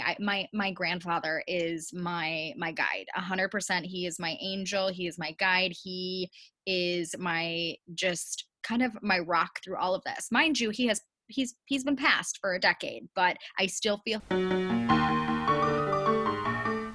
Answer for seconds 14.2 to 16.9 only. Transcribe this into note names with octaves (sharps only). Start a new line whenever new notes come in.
F#3
F#3
A#2
D#2 C6
D#2
D#2
D3 C#6
D3 D6
D#6
G3
D6
A3 C#6
G#2 C6
A#1 C#6
A3 D6